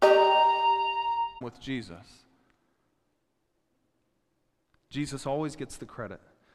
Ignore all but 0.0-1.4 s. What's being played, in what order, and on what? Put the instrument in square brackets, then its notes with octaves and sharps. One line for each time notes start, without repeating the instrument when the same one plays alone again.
[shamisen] G4 D#5 [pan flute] A#5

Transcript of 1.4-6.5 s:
with Jesus. Jesus always gets the credit